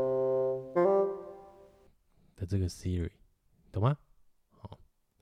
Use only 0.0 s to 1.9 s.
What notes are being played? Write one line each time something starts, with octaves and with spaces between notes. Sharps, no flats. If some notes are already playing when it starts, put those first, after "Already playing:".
Already playing: C3
F3
G3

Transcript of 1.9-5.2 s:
的这个 Siri，懂吗？好，